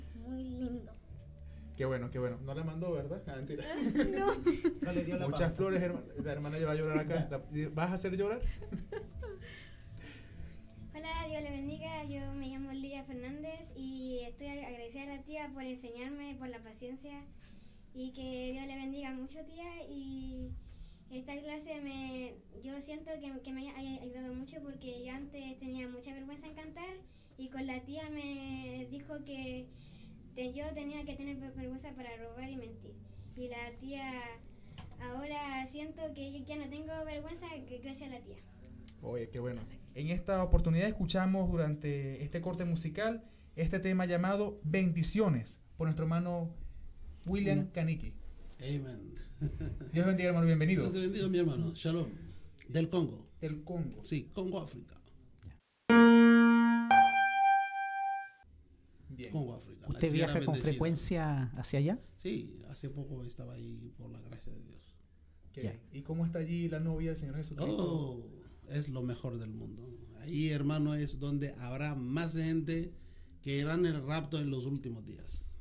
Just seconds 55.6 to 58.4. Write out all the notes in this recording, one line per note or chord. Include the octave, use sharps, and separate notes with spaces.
A#3
G5